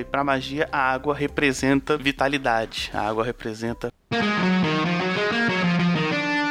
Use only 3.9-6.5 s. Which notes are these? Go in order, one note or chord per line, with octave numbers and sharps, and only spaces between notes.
A#3
G#3
F3
F#3
D#3
F3
F#3
G#3
A#3
F#3
F3
F3
D#3
D4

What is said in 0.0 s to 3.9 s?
e para magia, a água representa vitalidade, a água representa